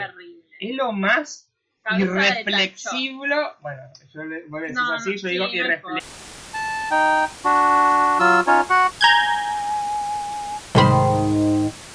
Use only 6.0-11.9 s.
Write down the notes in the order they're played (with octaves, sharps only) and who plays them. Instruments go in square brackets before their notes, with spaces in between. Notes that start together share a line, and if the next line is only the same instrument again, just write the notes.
[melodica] A5
D#4 G5
D4 F#4
F#3 F4 E6
C#4 D#4 F4 C#5
F#4 F#5
[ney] G#5 [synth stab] A#5 G6 G#6
[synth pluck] C2 B5 [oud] G#2 D#3 C5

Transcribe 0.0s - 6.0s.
es terrible. Es lo más irreflexivo. Bueno, yo le, vos decís No, así, no, yo digo sí, no hay forma.